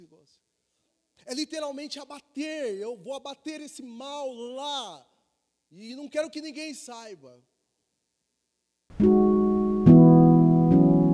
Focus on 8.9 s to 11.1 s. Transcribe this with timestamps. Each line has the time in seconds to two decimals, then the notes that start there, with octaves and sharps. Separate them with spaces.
9.00 G#3 D#4 F#4
9.86 E3 B3 E4
10.71 F#3 C#4 E4